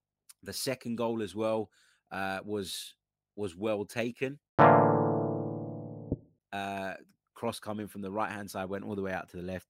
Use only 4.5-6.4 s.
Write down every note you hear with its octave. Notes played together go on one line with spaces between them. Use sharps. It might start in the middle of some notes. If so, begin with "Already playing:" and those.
A2 D3 E3 A#3 F4